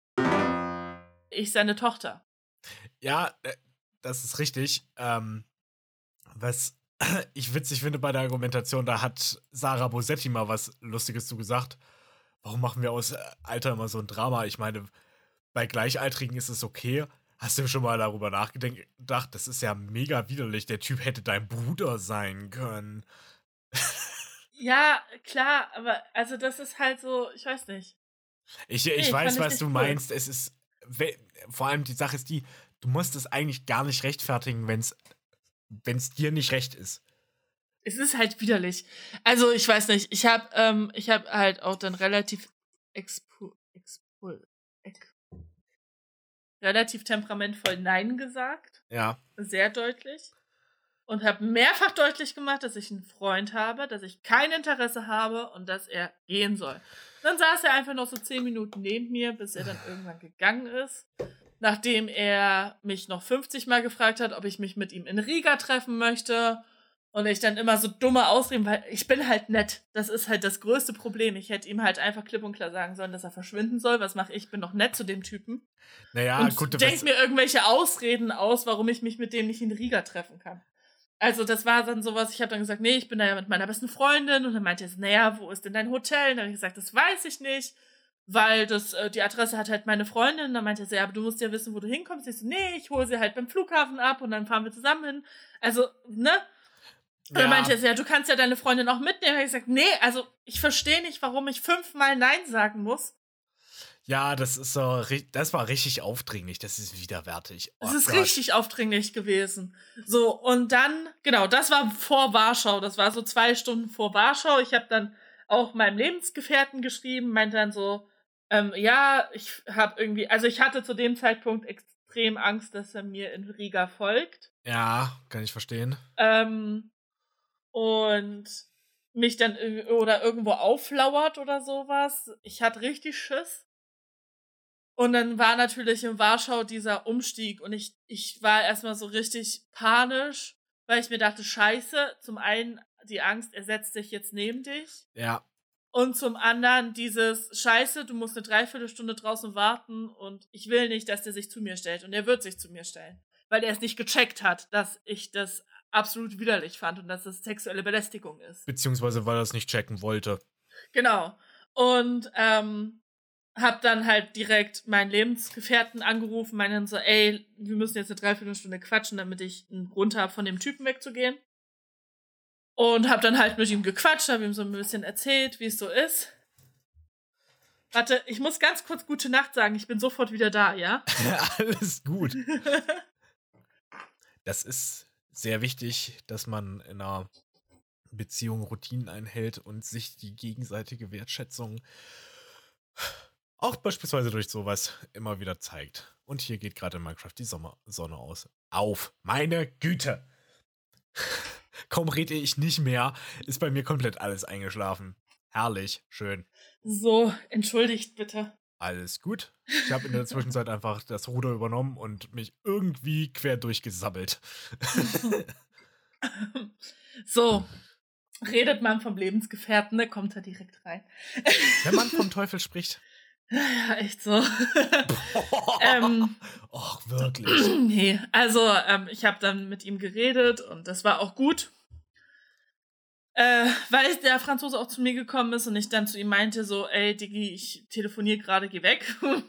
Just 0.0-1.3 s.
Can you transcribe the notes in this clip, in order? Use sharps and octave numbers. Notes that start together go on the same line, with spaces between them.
C3
E2
G2
F2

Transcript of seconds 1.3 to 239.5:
ich seine Tochter. Ja, äh, das ist richtig. Ähm, was ich witzig finde bei der Argumentation, da hat Sarah Bosetti mal was Lustiges zu gesagt. Warum machen wir aus äh, Alter immer so ein Drama? Ich meine, bei Gleichaltrigen ist es okay. Hast du schon mal darüber nachgedacht? Das ist ja mega widerlich. Der Typ hätte dein Bruder sein können. Ja, klar, aber also das ist halt so, ich weiß nicht. Ich, ich nee, weiß, was du cool. meinst. Es ist, vor allem die Sache ist die, du musst es eigentlich gar nicht rechtfertigen, wenn es dir nicht recht ist. Es ist halt widerlich. Also ich weiß nicht, ich habe ähm, ich habe halt auch dann relativ expo, expo, ex, relativ temperamentvoll Nein gesagt. Ja. Sehr deutlich und habe mehrfach deutlich gemacht, dass ich einen Freund habe, dass ich kein Interesse habe und dass er gehen soll. Dann saß er einfach noch so zehn Minuten neben mir, bis er dann irgendwann gegangen ist. Nachdem er mich noch 50 Mal gefragt hat, ob ich mich mit ihm in Riga treffen möchte. Und ich dann immer so dumme Ausreden, weil ich bin halt nett. Das ist halt das größte Problem. Ich hätte ihm halt einfach klipp und klar sagen sollen, dass er verschwinden soll. Was mache ich? Ich bin noch nett zu dem Typen. Naja, und gut. Denk mir irgendwelche Ausreden aus, warum ich mich mit dem nicht in Riga treffen kann. Also das war dann sowas, ich habe dann gesagt, nee, ich bin da ja mit meiner besten Freundin und dann meinte er, naja, wo ist denn dein Hotel? Und dann habe ich gesagt, das weiß ich nicht, weil das äh, die Adresse hat halt meine Freundin. Und dann meinte er, ja, aber du musst ja wissen, wo du hinkommst. Ich so, nee, ich hole sie halt beim Flughafen ab und dann fahren wir zusammen hin. Also, ne? Und dann meinte er, ja, du kannst ja deine Freundin auch mitnehmen. Und ich gesagt, nee, also ich verstehe nicht, warum ich fünfmal Nein sagen muss. Ja, das ist so, das war richtig aufdringlich, das ist widerwärtig. Oh, das ist Gott. richtig aufdringlich gewesen. So, und dann, genau, das war vor Warschau, das war so zwei Stunden vor Warschau. Ich habe dann auch meinem Lebensgefährten geschrieben, meinte dann so, ähm, ja, ich habe irgendwie, also ich hatte zu dem Zeitpunkt extrem Angst, dass er mir in Riga folgt. Ja, kann ich verstehen. Ähm, und mich dann oder irgendwo auflauert oder sowas. Ich hatte richtig Schiss. Und dann war natürlich in Warschau dieser Umstieg und ich, ich war erstmal so richtig panisch, weil ich mir dachte, scheiße, zum einen die Angst, er setzt sich jetzt neben dich. Ja. Und zum anderen dieses Scheiße, du musst eine Dreiviertelstunde draußen warten und ich will nicht, dass der sich zu mir stellt. Und er wird sich zu mir stellen. Weil er es nicht gecheckt hat, dass ich das absolut widerlich fand und dass es sexuelle Belästigung ist. Beziehungsweise weil er es nicht checken wollte. Genau. Und ähm, hab dann halt direkt meinen Lebensgefährten angerufen, meinen so, ey, wir müssen jetzt eine Dreiviertelstunde quatschen, damit ich einen Grund habe, von dem Typen wegzugehen. Und hab dann halt mit ihm gequatscht, hab ihm so ein bisschen erzählt, wie es so ist. Warte, ich muss ganz kurz gute Nacht sagen. Ich bin sofort wieder da, ja? Alles gut. Das ist sehr wichtig, dass man in einer Beziehung Routinen einhält und sich die gegenseitige Wertschätzung auch beispielsweise durch sowas immer wieder zeigt. Und hier geht gerade in Minecraft die Sommer Sonne aus. Auf. Meine Güte. Kaum rede ich nicht mehr, ist bei mir komplett alles eingeschlafen. Herrlich, schön. So, entschuldigt bitte. Alles gut. Ich habe in der Zwischenzeit einfach das Ruder übernommen und mich irgendwie quer durchgesabbelt. so, redet man vom Lebensgefährten, da kommt er direkt rein. Wenn man vom Teufel spricht. Ja, echt so. ähm, Och, wirklich. Nee, also ähm, ich habe dann mit ihm geredet und das war auch gut. Äh, weil der Franzose auch zu mir gekommen ist und ich dann zu ihm meinte so, ey, Diggi, ich telefoniere gerade, geh weg.